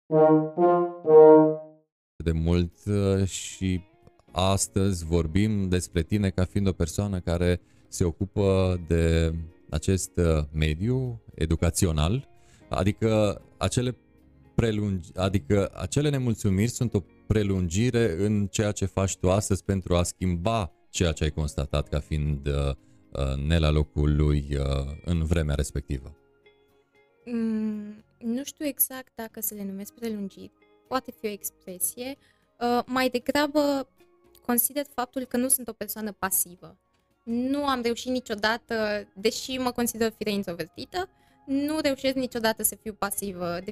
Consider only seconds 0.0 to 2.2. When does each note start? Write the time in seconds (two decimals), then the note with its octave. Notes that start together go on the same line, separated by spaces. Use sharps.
0.12 D#3
0.58 F3
1.06 D#3